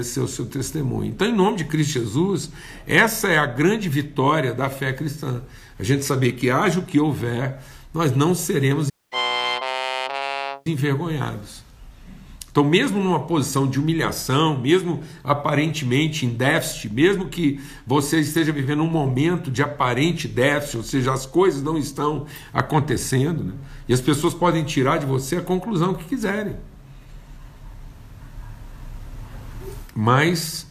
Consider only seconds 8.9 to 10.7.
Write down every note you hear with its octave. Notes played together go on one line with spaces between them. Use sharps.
B2 C6
C3
C#3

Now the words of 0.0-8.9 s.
ser o seu testemunho. Então, em nome de Cristo Jesus, essa é a grande vitória da fé cristã. A gente saber que haja o que houver, nós não seremos